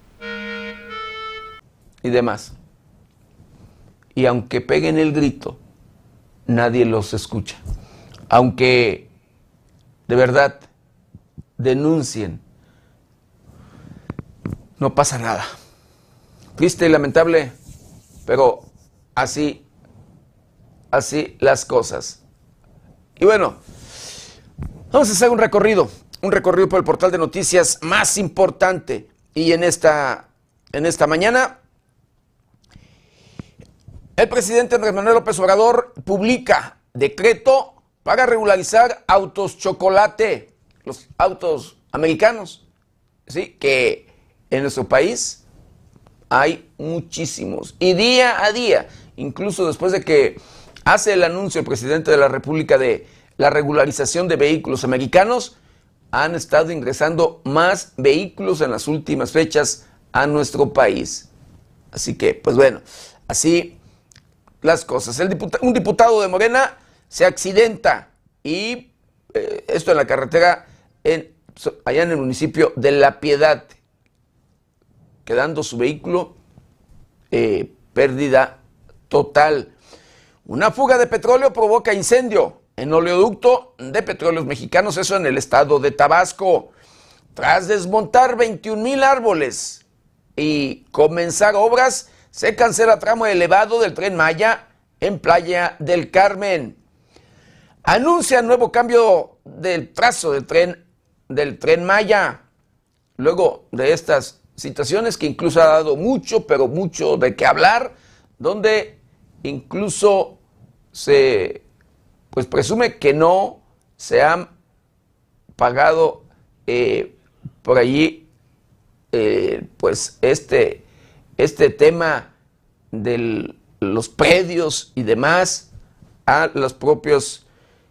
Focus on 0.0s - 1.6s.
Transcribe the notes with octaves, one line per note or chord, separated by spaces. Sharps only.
G#3 A#4
A4